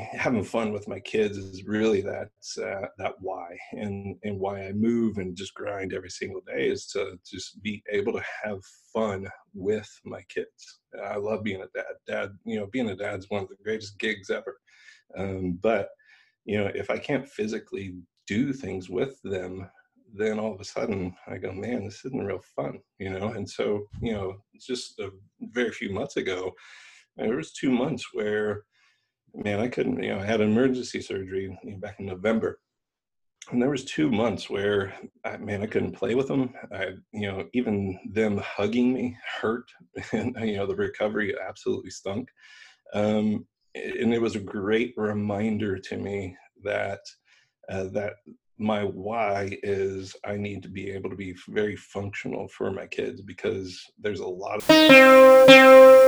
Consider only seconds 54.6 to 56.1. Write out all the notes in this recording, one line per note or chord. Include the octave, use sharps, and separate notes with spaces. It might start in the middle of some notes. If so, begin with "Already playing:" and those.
D#4
C4
C4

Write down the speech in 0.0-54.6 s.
having fun with my kids is really that uh, that why and and why i move and just grind every single day is to just be able to have fun with my kids. I love being a dad. Dad you know being a dad is one of the greatest gigs ever. Um, but you know if i can't physically do things with them, then all of a sudden I go, man, this isn't real fun, you know? And so, you know, just a very few months ago, there was two months where, man, I couldn't, you know, I had emergency surgery you know, back in November. And there was two months where, I, man, I couldn't play with them. I, you know, even them hugging me hurt, and you know, the recovery absolutely stunk. Um, and it was a great reminder to me that uh, that my why is I need to be able to be very functional for my kids because there's a lot